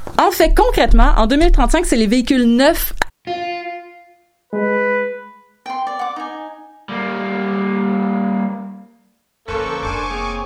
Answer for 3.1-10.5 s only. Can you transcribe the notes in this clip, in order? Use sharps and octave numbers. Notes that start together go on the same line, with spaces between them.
F4
G#3 B4
G5 C6
D5
F#5 D6
D#4 G#5
G3 A#3
F2 D3 A#3 C#4 A4 B4 C5 C#6
F1 D4 A4 C5 G#5 C#6 D6
A#3 C4 G#4 C#5